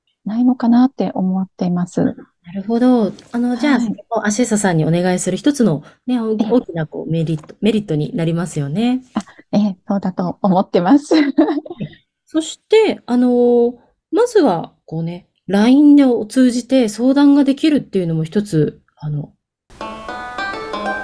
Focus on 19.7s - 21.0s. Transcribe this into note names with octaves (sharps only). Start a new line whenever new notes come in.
A3
B3
G4
A4
G#3
G5